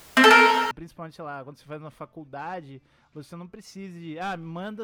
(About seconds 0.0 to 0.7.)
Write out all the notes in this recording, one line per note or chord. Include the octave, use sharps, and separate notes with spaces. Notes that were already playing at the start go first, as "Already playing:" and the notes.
C4
A4
A#4